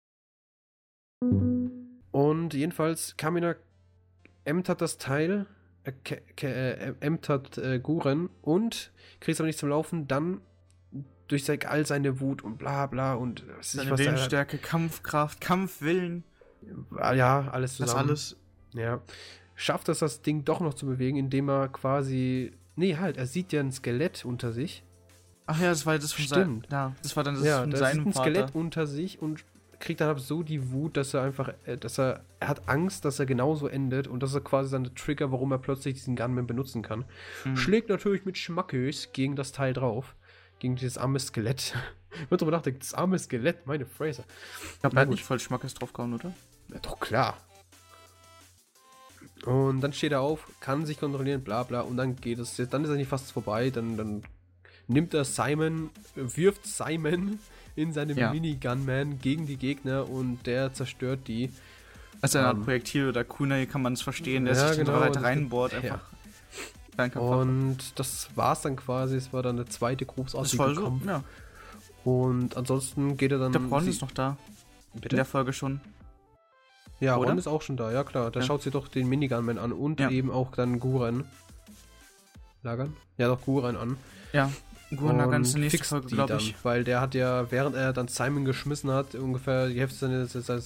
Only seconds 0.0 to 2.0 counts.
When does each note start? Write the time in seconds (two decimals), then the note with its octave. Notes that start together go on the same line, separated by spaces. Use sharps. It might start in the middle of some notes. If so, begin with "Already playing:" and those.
1.22 B3
1.31 G2
1.41 B3